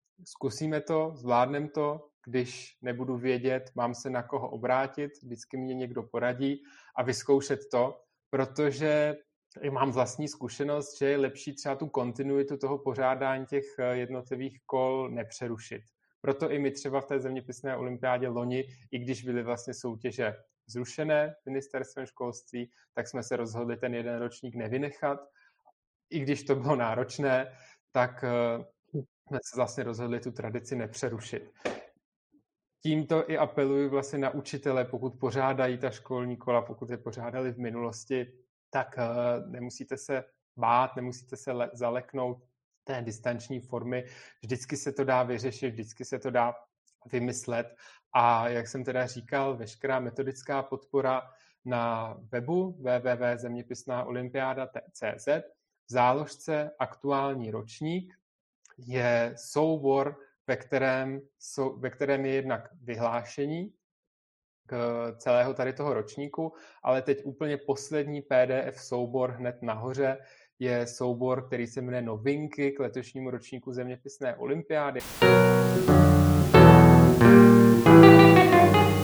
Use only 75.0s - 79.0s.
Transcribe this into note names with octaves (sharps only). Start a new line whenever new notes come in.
B2 F#3 A#4
F2 D3 F#3
E2 B2 F#3 A4
A#2 G3
A2 E3 G3 G#4
G4
G4
F#4
G2 D#3 F#3 F4
G#4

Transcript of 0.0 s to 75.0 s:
zkusíme to, zvládneme to, když nebudu vědět, mám se na koho obrátit, vždycky mě někdo poradí a vyzkoušet to, protože mám vlastní zkušenost, že je lepší třeba tu kontinuitu toho pořádání těch eh, jednotlivých kol nepřerušit. Proto i my třeba v té zeměpisné olympiádě loni, i když byly vlastně soutěže zrušené ministerstvem školství, tak jsme se rozhodli ten jeden ročník nevynechat. I když to bylo náročné, tak eh, jsme se vlastně rozhodli tu tradici nepřerušit. Tímto i apeluji vlastně na učitele, pokud pořádají ta školní kola, pokud je pořádali v minulosti, tak eh, nemusíte se bát, nemusíte se zaleknout té distanční formy. Vždycky se to dá vyřešit, vždycky se to dá vymyslet. A jak jsem teda říkal, veškerá metodická podpora na webu www.zeměpisnáolympiáda.cz v záložce aktuální ročník je soubor, ve kterém, ve kterém je jednak vyhlášení k celého tady toho ročníku, ale teď úplně poslední PDF soubor hned nahoře je soubor, který se jmenuje Novinky k letošnímu ročníku zeměpisné olympiády.